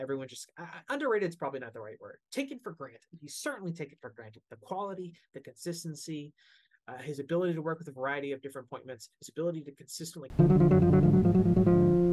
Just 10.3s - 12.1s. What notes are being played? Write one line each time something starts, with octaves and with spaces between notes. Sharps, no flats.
D3 F3
F#3
D3 F3
F#2 F#3
F3
D3 F#3
G#2 F3
F#3
G#2 F3
G#2 F#3
F3
G#2 F#3
F3
D3